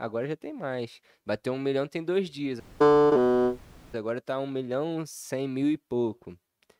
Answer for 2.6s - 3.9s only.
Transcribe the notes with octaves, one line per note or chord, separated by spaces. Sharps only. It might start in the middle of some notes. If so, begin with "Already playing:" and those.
D3
D3
B2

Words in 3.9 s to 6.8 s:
Agora tá um milhão cem mil e pouco.